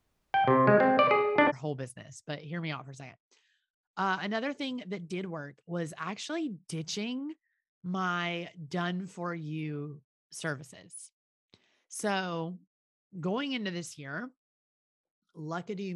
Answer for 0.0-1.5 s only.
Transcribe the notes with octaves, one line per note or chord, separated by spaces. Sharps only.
G5
C3
G#3
C4
D5
G#4
D4